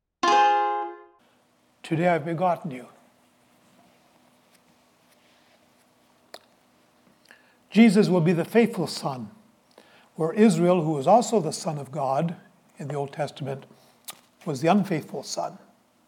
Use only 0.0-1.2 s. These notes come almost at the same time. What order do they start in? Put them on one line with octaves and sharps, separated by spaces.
F4 G#4 C5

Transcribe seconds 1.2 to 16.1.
Today I've begotten you. Jesus will be the faithful son, where Israel, who was also the son of God in the Old Testament, was the unfaithful son.